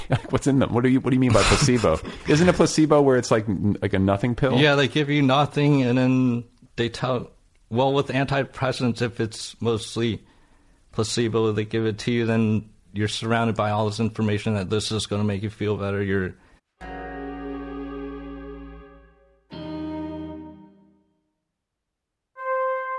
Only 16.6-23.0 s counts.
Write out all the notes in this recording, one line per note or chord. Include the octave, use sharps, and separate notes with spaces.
A1 F#3 A#3 C#4 G4 G#4 C#5
E2 G3 D#4
C5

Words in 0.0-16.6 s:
Like, What's in them? What do you What do you mean by placebo? Isn't a placebo where it's like like a nothing pill? Yeah, they give you nothing, and then they tell. Well, with antidepressants, if it's mostly placebo, they give it to you. Then you're surrounded by all this information that this is going to make you feel better. You're